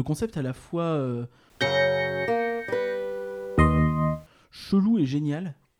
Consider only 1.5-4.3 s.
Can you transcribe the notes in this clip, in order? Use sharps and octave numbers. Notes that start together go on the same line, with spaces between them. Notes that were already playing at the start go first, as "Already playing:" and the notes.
F#2 C#3 F#3 G6 A#6 C#7
A#3
G3 B4
D#2 D#5 C6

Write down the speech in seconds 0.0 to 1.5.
concept à la fois euh,